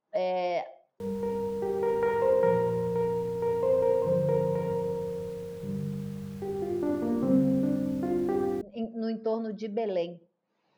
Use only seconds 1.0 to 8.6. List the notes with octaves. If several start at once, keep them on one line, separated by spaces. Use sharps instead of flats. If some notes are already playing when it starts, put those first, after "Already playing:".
Already playing: G2 G3 A#4
A#4
G4
A#4
A#4
C5
A#2 F3 A#4
A#4
A#4
C5
A#4
G2 D3 F3 C5
A#4
A#4
G2 D3 G3
G4
F4
D4
A#3
F2 D3 G3 C4
D4
F4
G4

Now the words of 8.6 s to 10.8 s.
no entorno de Belém.